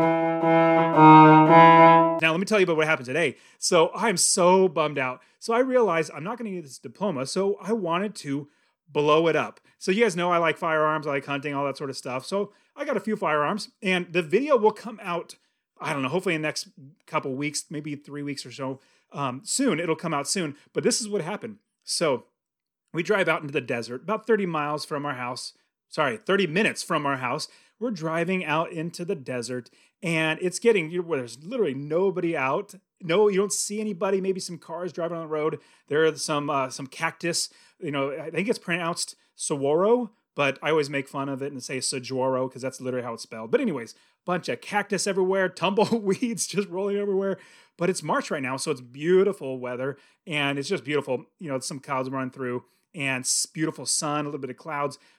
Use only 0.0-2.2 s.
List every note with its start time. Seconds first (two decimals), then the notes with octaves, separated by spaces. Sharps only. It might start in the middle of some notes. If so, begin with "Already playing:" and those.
Already playing: E3
0.43 E3
0.95 D#3
1.47 E3